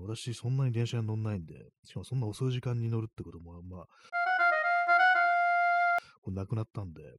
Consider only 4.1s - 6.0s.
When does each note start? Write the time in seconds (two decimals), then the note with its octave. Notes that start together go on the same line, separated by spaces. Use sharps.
4.13 F5
4.26 F#5
4.39 F5
4.52 D#5
4.64 F5
4.88 F5
4.99 F#5
5.15 F5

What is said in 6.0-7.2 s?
こなくなったんで、